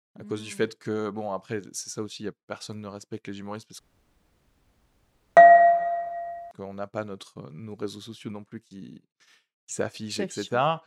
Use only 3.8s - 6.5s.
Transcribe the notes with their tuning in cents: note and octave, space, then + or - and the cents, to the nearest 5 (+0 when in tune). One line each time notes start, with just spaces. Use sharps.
F5 -30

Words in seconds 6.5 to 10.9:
qu'on n'a pas notre, nos réseaux sociaux non plus qui, S'affichent, etc.